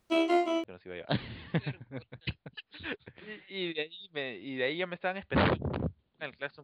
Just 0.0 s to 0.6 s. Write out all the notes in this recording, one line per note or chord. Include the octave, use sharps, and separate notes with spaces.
E4
F4
E4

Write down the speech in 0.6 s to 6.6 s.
que nos iba a llevar. Y, y de ahí me, y de ahí ya me estaban esperando en el classroom